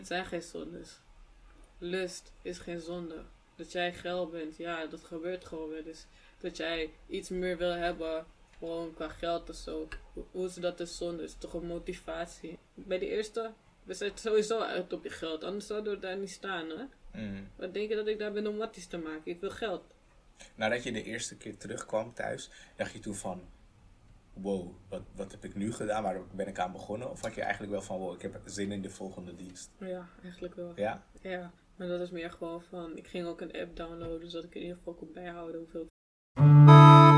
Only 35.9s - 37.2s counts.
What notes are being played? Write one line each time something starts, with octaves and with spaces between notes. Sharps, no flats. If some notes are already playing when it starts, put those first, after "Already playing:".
D3
E4 A4 D#6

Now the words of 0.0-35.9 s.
Het zijn geen zondes. Lust is geen zonde. Dat jij geil bent, ja, dat gebeurt gewoon wel eens. Dat jij iets meer wil hebben, gewoon qua geld of zo. Hoe- Hoe is dat een zonde? is toch een motivatie. Bij de eerste, we zijn sowieso uit op je geld. Anders zouden we daar niet staan, hè. Mm. Wat denk je dat ik daar ben om watties te maken? Ik wil geld. Nadat je de eerste keer terugkwam thuis, dacht je toen van... Wow, wat, wat heb ik nu gedaan? Waar ben ik aan begonnen? Of had je eigenlijk wel van, wow, ik heb zin in de volgende dienst? Ja, eigenlijk wel. Ja? Ja, maar dat is meer gewoon van. Ik ging ook een app downloaden zodat ik in ieder geval kon bijhouden hoeveel ik